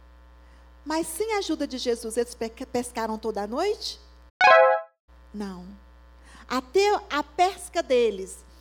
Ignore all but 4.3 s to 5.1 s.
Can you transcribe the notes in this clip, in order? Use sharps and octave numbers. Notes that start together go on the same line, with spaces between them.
C5 E5 F#5 G#5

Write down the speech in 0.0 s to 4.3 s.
Mas sem a ajuda de Jesus, eles pescaram toda a noite?